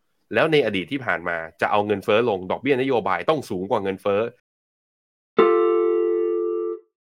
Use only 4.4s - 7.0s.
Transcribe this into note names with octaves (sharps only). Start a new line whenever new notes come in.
F4 G4 A4